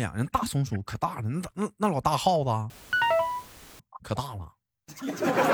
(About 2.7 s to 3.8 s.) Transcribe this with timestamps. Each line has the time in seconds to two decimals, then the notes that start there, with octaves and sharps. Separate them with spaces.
2.93 F#6
3.02 A#5
3.10 E5
3.19 B5